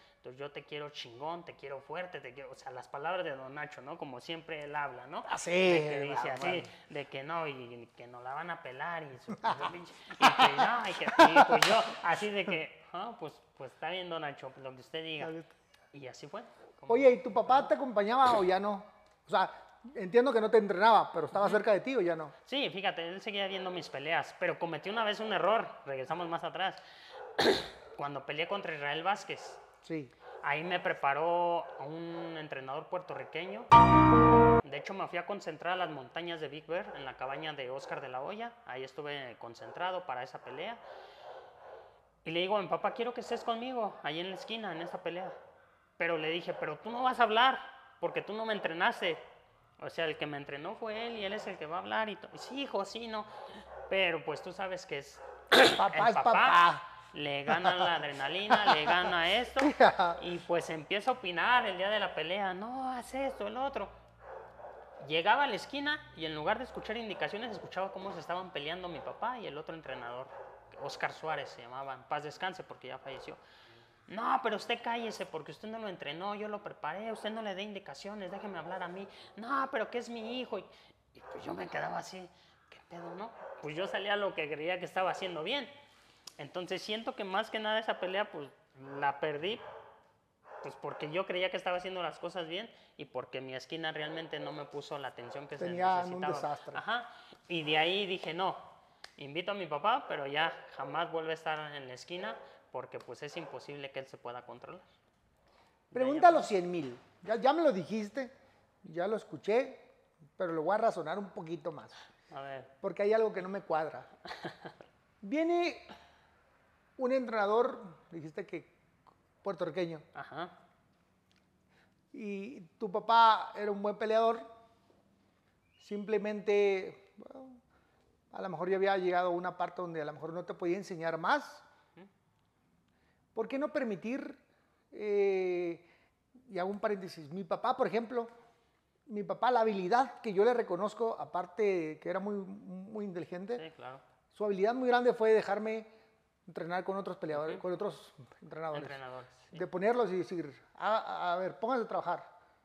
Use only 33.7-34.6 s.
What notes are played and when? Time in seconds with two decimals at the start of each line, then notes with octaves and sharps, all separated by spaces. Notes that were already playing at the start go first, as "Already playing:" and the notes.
33.72 B1 A#5 D6
33.92 D#4
34.12 A#3
34.32 A#3